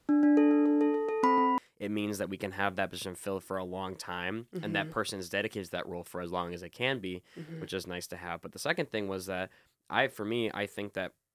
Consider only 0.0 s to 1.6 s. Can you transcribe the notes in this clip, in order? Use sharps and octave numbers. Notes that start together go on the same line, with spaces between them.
D4
D4
A4
D4
A4
A4
A4
A4
C4 B5
C4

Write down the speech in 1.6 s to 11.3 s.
it means that we can have that position filled for a long time and that Mhm. person is dedicated to that role for as long as it can be mhm. which is nice to have. But the second thing was that I, for me, I think that